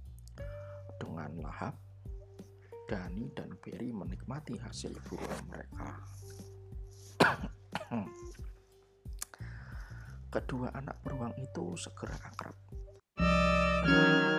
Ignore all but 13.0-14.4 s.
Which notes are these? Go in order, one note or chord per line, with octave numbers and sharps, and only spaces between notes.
C2 F3 D5 D#5 D6 E6
D#3 E3 F#3 C#4 F6 G#6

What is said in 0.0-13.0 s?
Dengan lahap, Dani dan Berry menikmati hasil buruan mereka. Kedua anak beruang itu segera akrab.